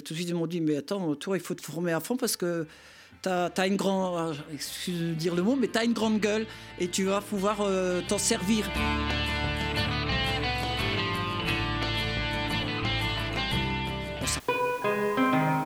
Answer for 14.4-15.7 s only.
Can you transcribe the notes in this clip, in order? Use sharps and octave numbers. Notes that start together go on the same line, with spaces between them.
B4
G#3
C4
D#3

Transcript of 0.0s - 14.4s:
tout de suite, ils m'ont dit Mais attends, toi, il faut te former à fond parce que tu as, une grande. Excuse de dire le mot, mais tu as une grande gueule et tu vas pouvoir t'en servir. ça